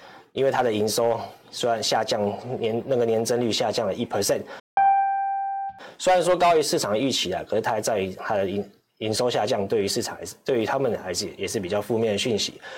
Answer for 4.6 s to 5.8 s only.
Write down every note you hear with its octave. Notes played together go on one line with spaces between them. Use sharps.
G5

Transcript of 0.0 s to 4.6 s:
因为它的营收 虽然下降年那个年增率下降了一 percent，